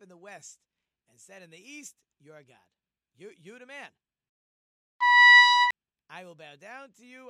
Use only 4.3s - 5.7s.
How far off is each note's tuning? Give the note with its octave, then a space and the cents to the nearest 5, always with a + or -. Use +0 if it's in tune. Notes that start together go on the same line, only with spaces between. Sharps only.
B5 -20